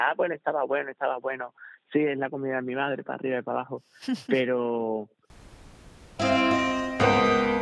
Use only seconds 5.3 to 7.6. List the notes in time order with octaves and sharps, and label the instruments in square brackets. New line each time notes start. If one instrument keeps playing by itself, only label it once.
[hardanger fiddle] C4 [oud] E4 D#5 [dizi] F5
[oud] F4 [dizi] D#5
[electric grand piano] C#2 B4 [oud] A#3 B3 C5 [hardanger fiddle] G5 [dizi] D#6